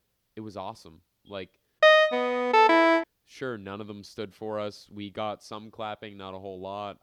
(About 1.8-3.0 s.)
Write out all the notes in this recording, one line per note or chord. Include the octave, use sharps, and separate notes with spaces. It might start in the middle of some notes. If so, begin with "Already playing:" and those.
D#5
B3
A4
E4